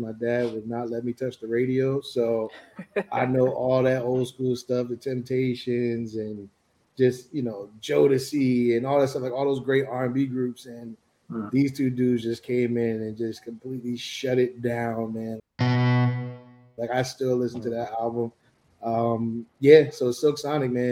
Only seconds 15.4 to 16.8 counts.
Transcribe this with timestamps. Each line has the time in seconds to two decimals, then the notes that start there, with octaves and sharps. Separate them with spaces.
15.61 B2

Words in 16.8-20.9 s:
Like I still listen to that album. Um, yeah, so Silk Sonic, man.